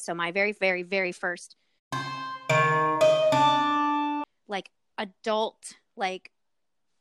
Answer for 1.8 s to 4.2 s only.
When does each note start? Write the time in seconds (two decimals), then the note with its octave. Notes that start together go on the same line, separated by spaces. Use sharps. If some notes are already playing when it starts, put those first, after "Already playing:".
1.92 C5
2.49 D#3
3.01 D#5
3.32 D4